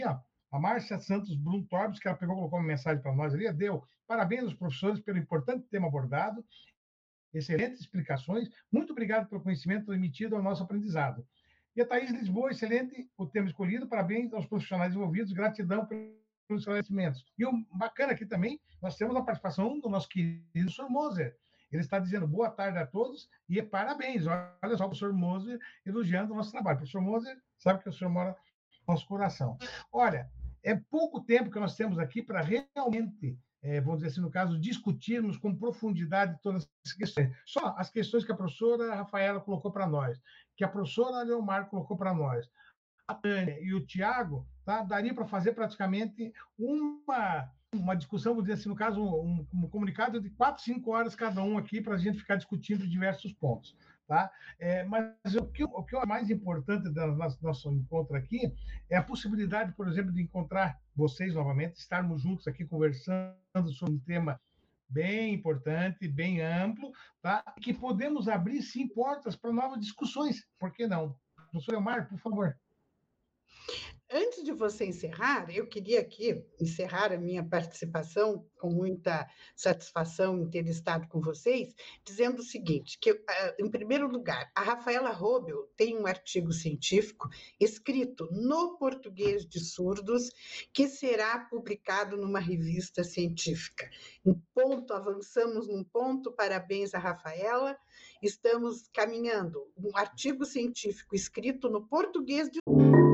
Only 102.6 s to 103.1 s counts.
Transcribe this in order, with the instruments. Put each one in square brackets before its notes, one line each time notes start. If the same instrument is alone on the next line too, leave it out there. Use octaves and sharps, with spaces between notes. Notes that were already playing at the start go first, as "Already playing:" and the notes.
[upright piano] D3 A3 C4 G4
[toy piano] F4